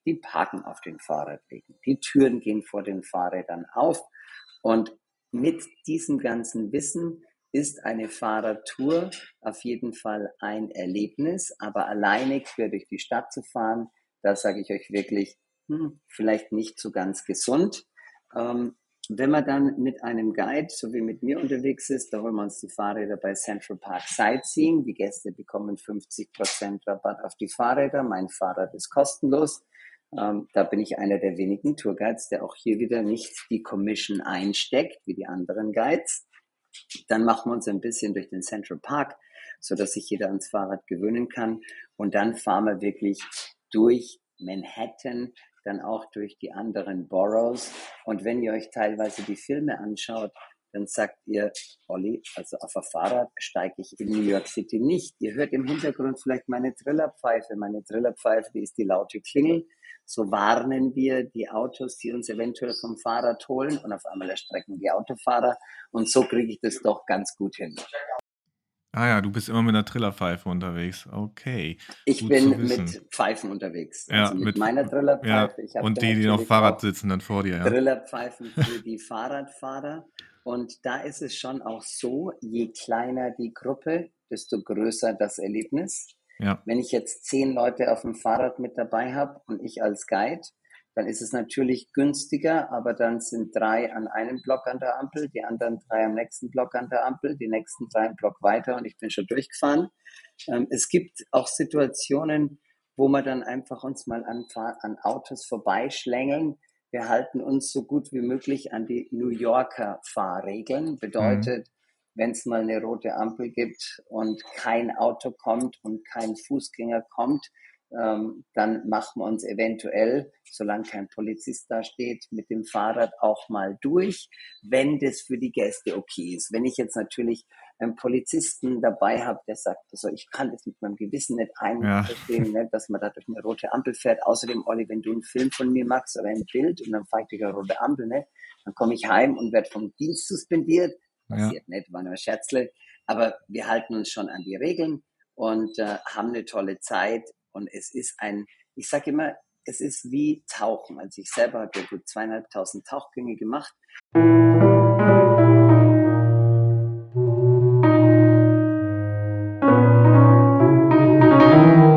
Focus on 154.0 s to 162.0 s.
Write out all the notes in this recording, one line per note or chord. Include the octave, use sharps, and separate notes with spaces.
A#2 E3
E3
G3
G#3
A#2 G3
B2
A#2
E4
D#4
A#2
B2
A#2
B2
B2
A#2 D#4
G#2
C#4
A#2 B3
D#4
C#4
B2 E4
C#3
B2
C#3
B2 D#4
C#3
B2
C#3
B2 D#4
C#3 C#4
B2 D#4
D#3 E4
E3
D#3